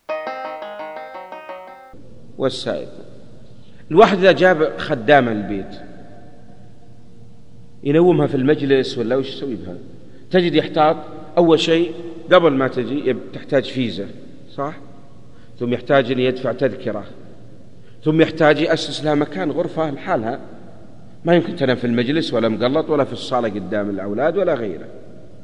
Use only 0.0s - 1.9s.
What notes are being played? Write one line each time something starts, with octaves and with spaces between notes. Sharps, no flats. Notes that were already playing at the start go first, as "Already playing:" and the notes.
D#3 D#5
C4
D#3
G#3
D#3
C4
F#3
D#4
F#3
C4